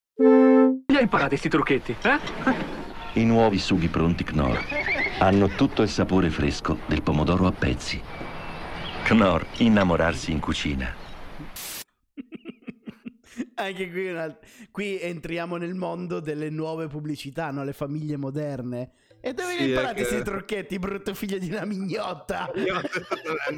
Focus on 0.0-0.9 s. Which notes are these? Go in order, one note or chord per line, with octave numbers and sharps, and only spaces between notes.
C4 A4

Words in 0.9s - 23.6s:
li hai imparati questi trucchetti, eh? I nuovi sughi pronti Knorr hanno tutto il sapore fresco del pomodoro a pezzi. Knorr, innamorarsi in cucina. Anche qui, una- qui entriamo nel mondo delle nuove pubblicità, no? Le famiglie moderne. E dove Sì, li imparate che- questi trucchetti, brutto figlio di una mignotta?